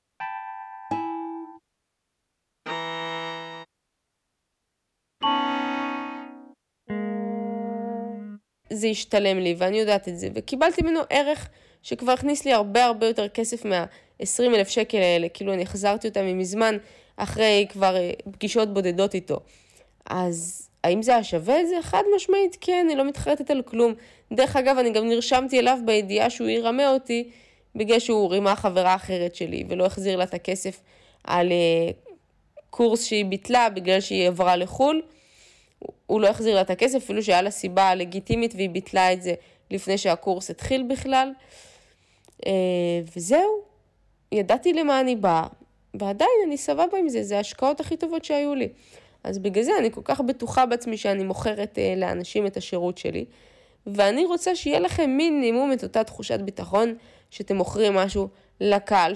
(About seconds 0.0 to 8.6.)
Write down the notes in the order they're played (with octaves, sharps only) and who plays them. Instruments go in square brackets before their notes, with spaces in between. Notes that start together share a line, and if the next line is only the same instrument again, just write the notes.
[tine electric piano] G5 A5 B5
[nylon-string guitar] E4 [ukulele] G#5
[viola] E3 A#5
[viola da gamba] B3 C#4 D#4 [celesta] A5 C#6 F#7
[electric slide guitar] G#3 [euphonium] A#3